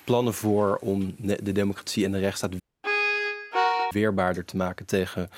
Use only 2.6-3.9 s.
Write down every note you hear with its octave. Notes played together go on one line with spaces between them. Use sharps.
G#4
F#4 A#4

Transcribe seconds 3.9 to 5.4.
weerbaarder te maken tegen